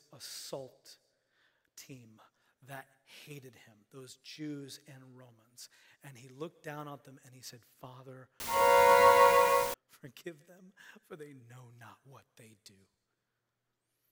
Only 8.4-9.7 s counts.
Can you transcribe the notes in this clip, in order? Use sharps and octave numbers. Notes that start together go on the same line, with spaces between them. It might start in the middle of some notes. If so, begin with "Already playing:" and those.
B4 C#5 F5 A#5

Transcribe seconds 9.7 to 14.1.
forgive them, for they know not what they do.